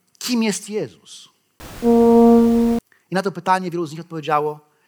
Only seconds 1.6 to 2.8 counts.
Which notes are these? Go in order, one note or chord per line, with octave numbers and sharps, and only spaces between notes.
A#3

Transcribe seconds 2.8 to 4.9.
I na to pytanie wielu z nich odpowiedziało,